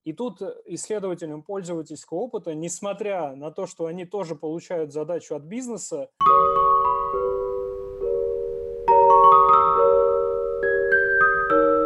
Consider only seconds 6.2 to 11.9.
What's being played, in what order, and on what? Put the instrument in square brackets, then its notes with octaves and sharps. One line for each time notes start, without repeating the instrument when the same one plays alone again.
[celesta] C#6
G4 A#4 C#5 D#6
C#6
B5
G4 B4
G4 A#4 C#5
G4 A#4 C#5 A#5
C#6
C#6
D#6
D#6
E6
G4 A#4 C#5
G4 A#4 C#5 G#6
G6
D#6
D#4 A#4 C#5 E6